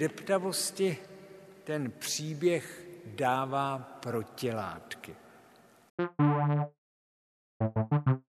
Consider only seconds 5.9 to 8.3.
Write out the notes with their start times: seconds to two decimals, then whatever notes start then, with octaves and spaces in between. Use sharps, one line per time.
5.99 F3
6.19 D3
7.60 A2
7.76 A2
7.91 D3
8.06 C3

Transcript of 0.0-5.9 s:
deptavosti ten příběh dává protilátky.